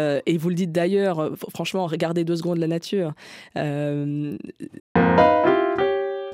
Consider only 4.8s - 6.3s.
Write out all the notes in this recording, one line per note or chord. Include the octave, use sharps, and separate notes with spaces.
F2 G#2 A#3
D#4 B4 D#5 F5 B5
E4 F4 G4
G4 C#5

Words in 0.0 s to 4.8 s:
et vous le dites d'ailleurs euh, franchement, regardez deux secondes la nature. Euh,